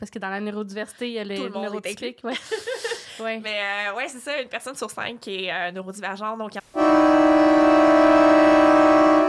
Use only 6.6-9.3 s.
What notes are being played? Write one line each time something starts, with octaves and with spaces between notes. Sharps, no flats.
D#4 E4 F#4 D5 E5 G5